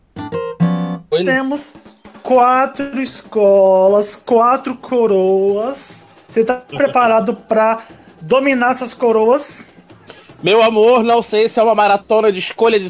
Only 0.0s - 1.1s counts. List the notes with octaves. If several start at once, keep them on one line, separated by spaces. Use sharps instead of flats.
A2 D4
A#4 C5
F3 F#3 B3 C#4 D5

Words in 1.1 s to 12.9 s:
Oi. temos quatro escolas, quatro coroas. Você tá preparado para dominar essas coroas? Meu amor, não sei se é uma maratona de escolha de